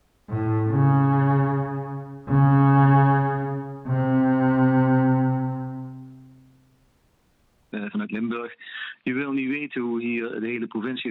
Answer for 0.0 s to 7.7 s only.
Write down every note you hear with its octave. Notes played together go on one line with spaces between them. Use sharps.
A2
C#3
C#3
C3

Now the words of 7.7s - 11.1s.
uh, vanuit Limburg. Je wil niet weten hoe hier de hele provincie